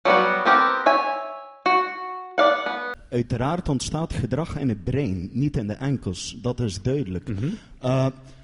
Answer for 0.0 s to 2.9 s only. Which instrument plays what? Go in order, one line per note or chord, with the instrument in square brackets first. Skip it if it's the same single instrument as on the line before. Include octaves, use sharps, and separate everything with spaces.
[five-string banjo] F#3 G3 B3 F#4
B3 C4 G4 A#4
C#5 E5 G#5
F#4
B3 D5 F5 F#5
B3